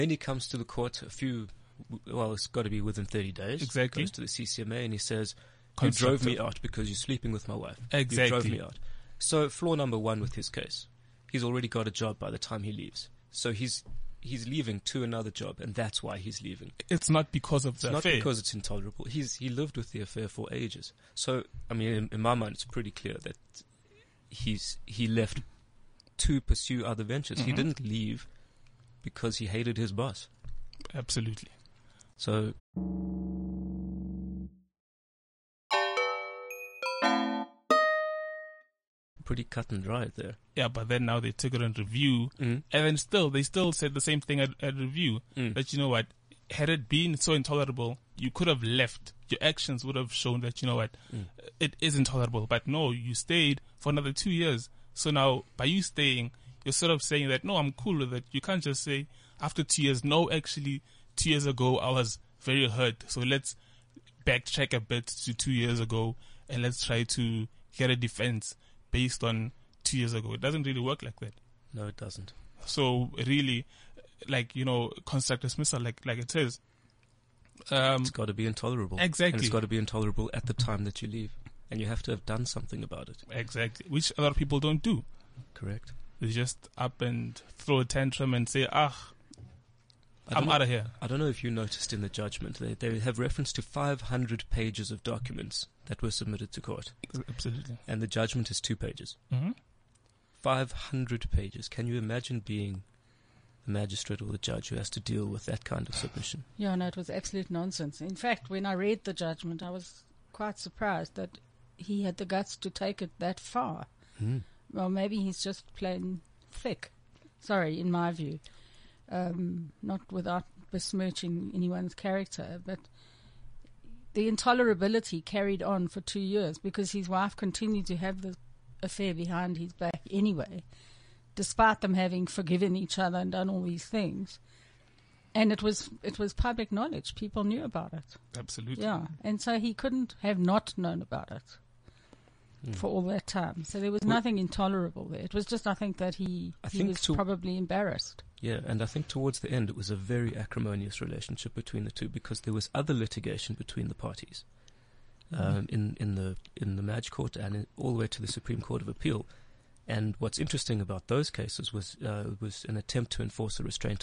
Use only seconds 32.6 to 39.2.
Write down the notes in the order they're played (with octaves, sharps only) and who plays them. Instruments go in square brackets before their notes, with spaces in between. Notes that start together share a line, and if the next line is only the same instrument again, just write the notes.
[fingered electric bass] C#2 F#3
[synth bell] G4 D5 F5 G#5 A5 C#6
B4
D#7
C5 B5
A3 C4 E4 F5 F#5 A5
[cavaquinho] D#5